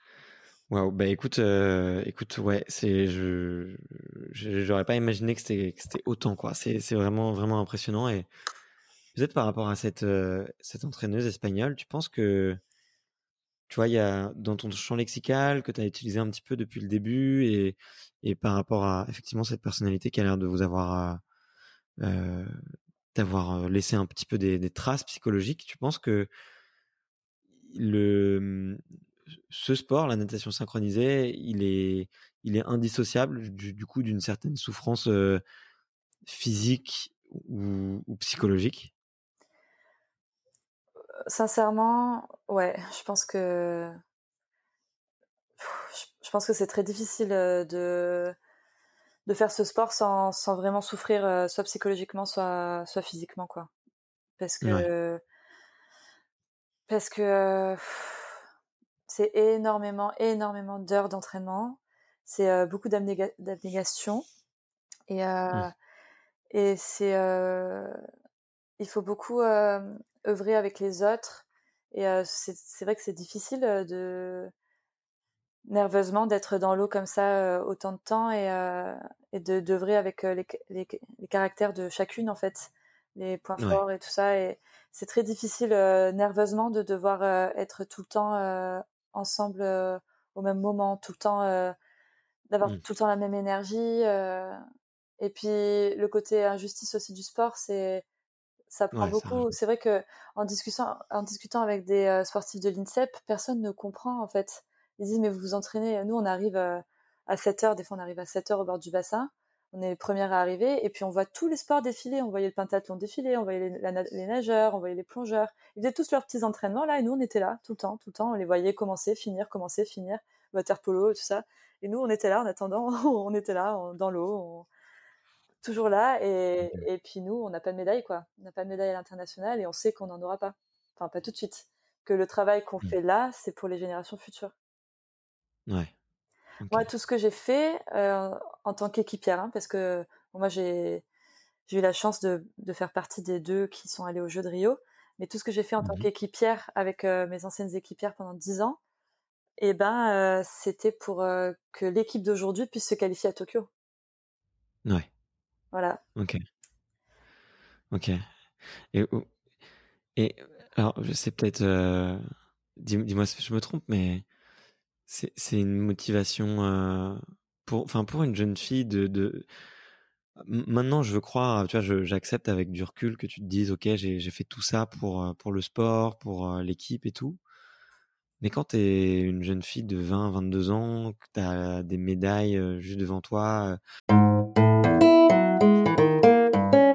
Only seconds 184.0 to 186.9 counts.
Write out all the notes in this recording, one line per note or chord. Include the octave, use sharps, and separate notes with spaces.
G#2
A2
E2
E4
F#3
G#3
E3
D#3
A#3
G2
C#4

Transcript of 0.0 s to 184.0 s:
Waouh. Bah écoute, euh, écoute, ouais, c'est je j'aurais pas imaginé que c'était que c'était autant quoi. C'est c'est vraiment vraiment impressionnant et peut-être par rapport à cette cette entraîneuse espagnole, tu penses que tu vois, il y a dans ton champ lexical que tu as utilisé un petit peu depuis le début et, et par rapport à effectivement cette personnalité qui a l'air de vous avoir euh, d'avoir laissé un petit peu des, des, traces psychologiques, tu penses que le ce sport, la natation synchronisée, il est il est indissociable du, du coup d'une certaine souffrance euh, physique ou, ou psychologique? Sincèrement, ouais, je pense que je pense que c'est très difficile euh, de de faire ce sport sans sans vraiment souffrir euh, soit psychologiquement soit soit physiquement quoi. Parce que parce que c'est énormément énormément d'heures d'entraînement, c'est euh, beaucoup d'abnégation. Et et c'est il faut beaucoup œuvrer avec les autres. Et euh, c'est vrai que c'est difficile euh, de nerveusement d'être dans l'eau comme ça euh, autant de temps et, et de d'œuvrer avec les, les, les, caractères de chacune en fait, les points forts et tout ça. Et c'est très difficile nerveusement de devoir être tout le temps ensemble au même moment, tout le temps d'avoir mmh. tout le temps la même énergie. et puis le côté injustice aussi du sport, c'est ça prend beaucoup. C'est vrai que en discutant, en discutant avec des euh, sportifs de l'INSEP, personne ne comprend en fait. Ils disent mais vous vous entraînez. Nous on arrive euh, à 7 heures, des fois on arrive à 7 heures au bord du bassin. On est les premières à arriver et puis on voit tous les sports défiler. On voyait le pentathlon défiler, on voyait les, nageurs, on voyait les plongeurs. Ils faisaient tous leurs petits entraînements là et nous on était là tout le temps, tout le temps. On les voyait commencer, finir, commencer, finir, water polo, tout ça. Et nous on était là en attendant, on était là dans l'eau toujours là. Et, et puis nous, on n'a pas de médaille, quoi. On n'a pas de médaille à l'international et on sait qu'on n'en aura pas. Enfin, pas tout de suite. Que le travail qu'on mm. fait là, c'est pour les générations futures. Ouais. Moi, tout ce que j'ai fait euh, en tant qu'équipière, hein, parce que moi j'ai j'ai eu la chance de, de faire partie des deux qui sont allés aux Jeux de Rio, mais tout ce que j'ai fait en tant mhm. qu'équipière avec euh, mes anciennes équipières pendant dix ans, eh ben euh, c'était pour euh, que l'équipe d'aujourd'hui puisse se qualifier à Tokyo. Ouais. Voilà. Ok. Ok. Et, et alors, je sais peut-être, euh, dis-moi si je me trompe, mais c'est une motivation euh, pour, enfin pour une jeune fille de, de maintenant je veux croire, tu vois, j'accepte avec du recul que tu te dises, ok, j'ai fait tout ça pour euh, pour le sport, pour euh, l'équipe et tout. Mais quand t'es une jeune fille de 20, 22 ans, que t'as des médailles euh, juste devant toi,